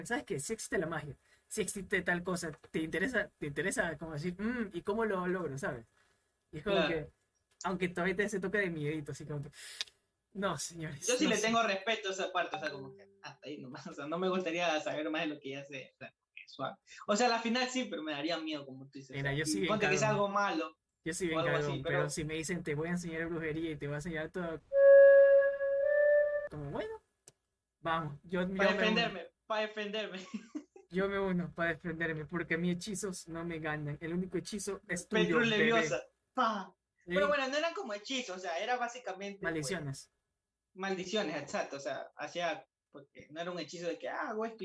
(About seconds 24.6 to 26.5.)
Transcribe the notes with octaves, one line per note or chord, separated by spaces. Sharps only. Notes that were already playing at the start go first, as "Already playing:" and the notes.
C#5
D5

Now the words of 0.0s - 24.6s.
¿sabes qué? Si existe la magia, si existe tal cosa, te interesa, te interesa como decir, "Mm, ¿y cómo lo logro, sabes? Y es como Claro. que, aunque todavía te ese toque de miedito, así como que, no, señores. Yo sí no le sé". tengo respeto a esa parte, o sea, como que hasta ahí nomás, o sea, no me gustaría saber más de lo que ya sé, o sea, suave. O sea, la final sí, pero me daría miedo, como tú dices. o Mira, sea, yo sí ponte que es cagón. algo malo, Yo sí o bien algo así, cagón, pero... pero- si me dicen, te voy a enseñar brujería y te voy a enseñar todo,